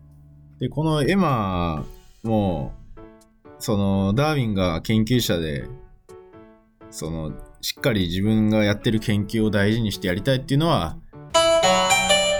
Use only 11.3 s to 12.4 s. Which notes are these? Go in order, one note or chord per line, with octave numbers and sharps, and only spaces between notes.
E4
F#3
G5
D5